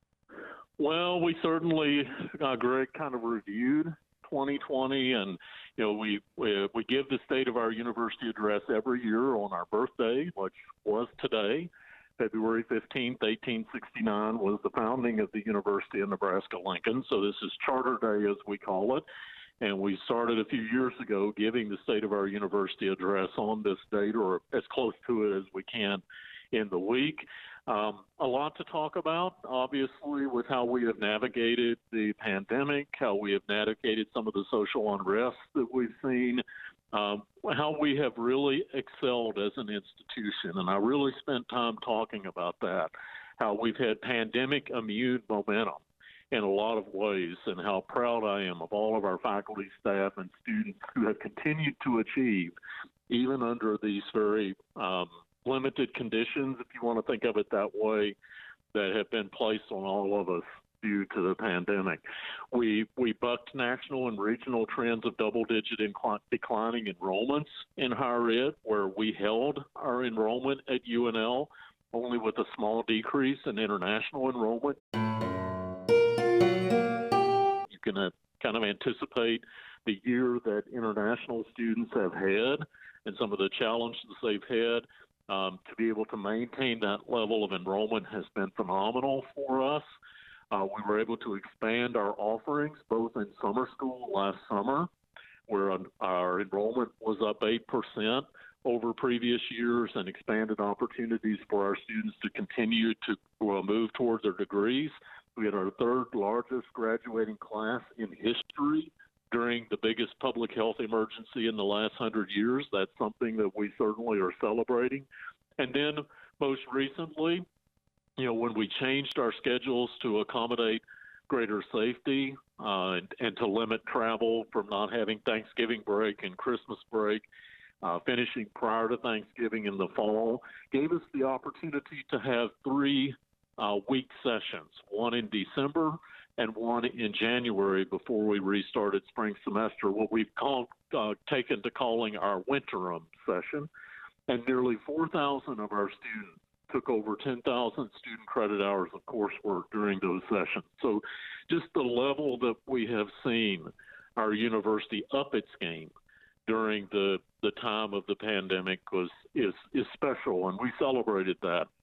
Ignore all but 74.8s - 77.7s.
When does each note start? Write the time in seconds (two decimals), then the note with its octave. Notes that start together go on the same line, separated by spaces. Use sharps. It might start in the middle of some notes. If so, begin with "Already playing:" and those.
74.94 A2
75.21 F#2
75.89 A#4
76.18 F4
76.40 F#3
76.70 A#3
77.12 G4